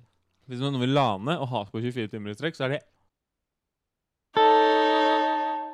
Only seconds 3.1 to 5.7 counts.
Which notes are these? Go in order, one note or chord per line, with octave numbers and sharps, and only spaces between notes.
D#4 A4 C#5 A5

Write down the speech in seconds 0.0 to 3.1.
Hvis noen vil lane og ha på 24 timer i strekk, så er det